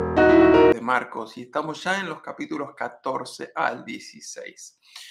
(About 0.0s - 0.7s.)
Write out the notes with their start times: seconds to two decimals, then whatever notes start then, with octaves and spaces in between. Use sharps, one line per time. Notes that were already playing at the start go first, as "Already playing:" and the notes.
Already playing: E1
0.17 D#4 F#4
0.29 E4
0.41 F#4
0.54 A#4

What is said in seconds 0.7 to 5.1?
de Marcos, y estamos ya en los capítulos 14 al 16.